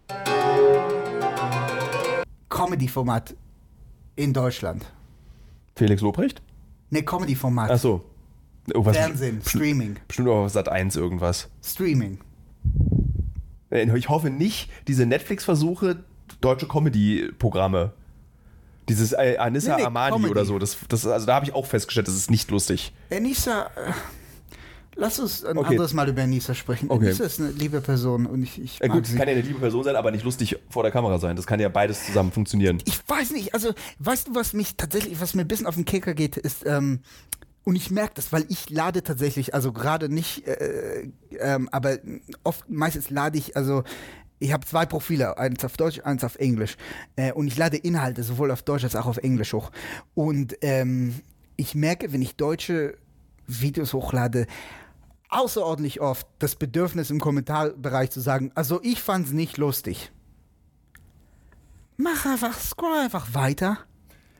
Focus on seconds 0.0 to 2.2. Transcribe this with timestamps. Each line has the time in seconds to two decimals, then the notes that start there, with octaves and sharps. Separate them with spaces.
0.09 G3
0.26 D4 F#4 G#4
0.41 C#3
0.57 F#3
0.74 F3
0.90 F3
1.05 A#3
1.20 D4 F4 G4
1.36 B2 E4 F#4
1.52 F#3 F4 G4
1.68 D3 A#4 C5
1.80 A#4 C5
1.85 D3
1.92 B4 C#5
2.00 F3 A#4 C5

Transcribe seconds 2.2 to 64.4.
Comedy-Format in Deutschland? Felix Lobrecht? Ne, Comedy-Format. Ach so. Oh, was Fernsehen, Streaming. Bestimmt auch Sat 1 irgendwas. Streaming. Äh, Ich hoffe nicht, diese Netflix-Versuche, deutsche Comedy-Programme. Dieses äh, Anissa Nee, nee, Amani Comedy. oder so, das, das, also da habe ich auch festgestellt, das ist nicht lustig. Enisa, äh, lass uns ein Okay. anderes Mal über Enisa sprechen. Okay. Enisa ist eine liebe Person und ich, ich Ja, mag gut, sie. kann ja eine liebe Person sein, aber nicht lustig vor der Kamera sein. Das kann ja beides zusammen funktionieren. ich weiß nicht, also weißt du, was mich tatsächlich, was mir ein bisschen auf den Kicker geht, ist, ähm, und ich merke das, weil ich lade tatsächlich, also gerade nicht, äh, ähm, aber oft, meistens lade ich, also ich habe zwei Profile, eins auf Deutsch, eins auf Englisch. Äh, und ich lade Inhalte sowohl auf Deutsch als auch auf Englisch hoch. Und ähm, ich merke, wenn ich deutsche Videos hochlade, außerordentlich oft das Bedürfnis im Kommentarbereich zu sagen, also ich fand's nicht lustig. Mach einfach, scroll einfach weiter.